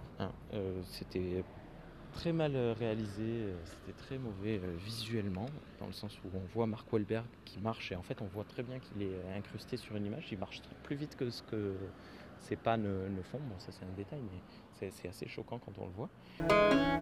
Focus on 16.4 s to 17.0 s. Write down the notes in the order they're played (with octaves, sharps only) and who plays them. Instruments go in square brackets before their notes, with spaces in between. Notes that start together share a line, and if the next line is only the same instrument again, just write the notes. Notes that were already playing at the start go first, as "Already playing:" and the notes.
Already playing: [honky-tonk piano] D3 E3
[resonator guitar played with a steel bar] G#3
C#4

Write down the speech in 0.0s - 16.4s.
Hein. c'était très mal réalisé, c'était très mauvais visuellement, dans le sens où on voit Mark Wahlberg qui marche et en fait on voit très bien qu'il est incrusté sur une image, il marche plus vite que ce que ses pas ne, font, bon ça c'est un détail mais c'est assez choquant quand on le voit.